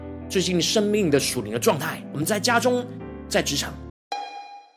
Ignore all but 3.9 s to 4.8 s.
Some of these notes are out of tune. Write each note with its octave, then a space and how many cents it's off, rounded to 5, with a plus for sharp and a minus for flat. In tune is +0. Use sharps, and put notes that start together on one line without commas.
G#5 -45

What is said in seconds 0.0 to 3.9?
最近生命的属灵的状态。我们在家中、在职场、